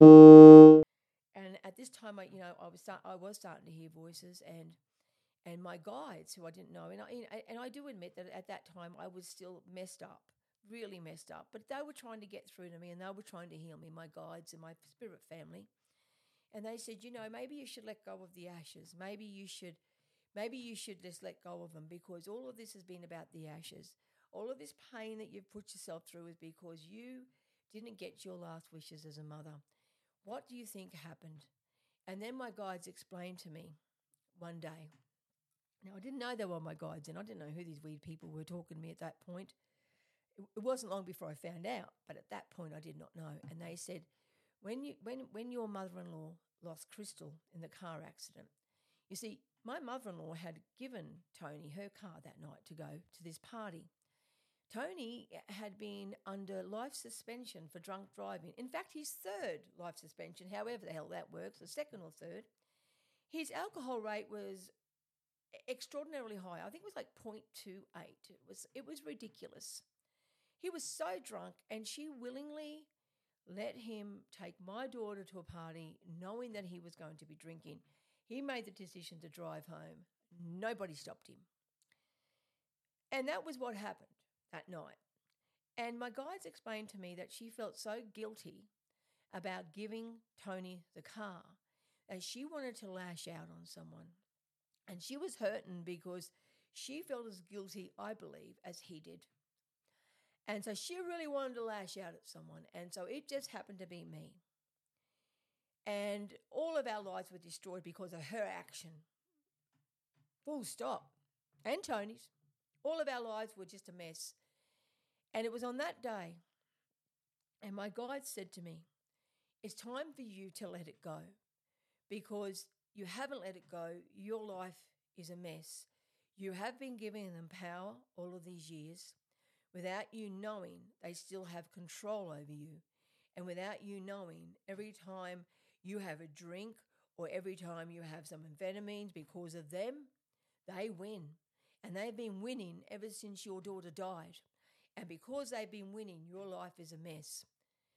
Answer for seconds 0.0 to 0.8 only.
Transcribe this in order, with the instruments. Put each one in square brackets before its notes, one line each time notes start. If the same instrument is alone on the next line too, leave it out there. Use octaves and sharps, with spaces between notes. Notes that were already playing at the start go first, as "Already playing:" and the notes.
[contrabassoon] D#3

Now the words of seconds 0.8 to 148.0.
And at this time, I, you know, I was start, I was starting to hear voices and and my guides who I didn't know. And I and I do admit that at that time I was still messed up, really messed up. But they were trying to get through to me and they were trying to heal me, my guides and my spirit family. And they said, you know, maybe you should let go of the ashes. Maybe you should maybe you should just let go of them because all of this has been about the ashes. All of this pain that you've put yourself through is because you didn't get your last wishes as a mother. What do you think happened? And then my guides explained to me one day. Now, I didn't know they were my guides, and I didn't know who these weird people were talking to me at that point. It wasn't long before I found out, but at that point I did not know. And they said, when you when when your mother-in-law lost Crystal in the car accident, you see, my mother in law had given Tony her car that night to go to this party. Tony had been under life suspension for drunk driving. In fact, his third life suspension, however the hell that works, the second or third. His alcohol rate was extraordinarily high. I think it was like 0.28. It was it was ridiculous. He was so drunk and she willingly let him take my daughter to a party knowing that he was going to be drinking. He made the decision to drive home. Nobody stopped him. And that was what happened that night. And my guides explained to me that she felt so guilty about giving Tony the car that she wanted to lash out on someone. And she was hurting because she felt as guilty, I believe, as he did. And so she really wanted to lash out at someone. And so it just happened to be me. And all of our lives were destroyed because of her action. Full stop. And Tony's. All of our lives were just a mess. And it was on that day, and my guide said to me, It's time for you to let it go because you haven't let it go. Your life is a mess. You have been giving them power all of these years without you knowing they still have control over you. And without you knowing, every time you have a drink or every time you have some amphetamines because of them, they win. And they've been winning ever since your daughter died. And because they've been winning, your life is a mess.